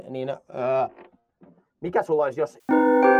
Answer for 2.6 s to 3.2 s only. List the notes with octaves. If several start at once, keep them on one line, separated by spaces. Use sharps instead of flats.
C4 D#4 B4
G4 C5 G5